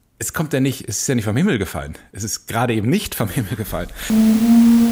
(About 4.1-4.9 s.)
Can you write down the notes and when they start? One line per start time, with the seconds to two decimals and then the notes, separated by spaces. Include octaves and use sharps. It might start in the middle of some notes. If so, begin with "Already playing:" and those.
Already playing: A3
4.34 B3
4.39 A#3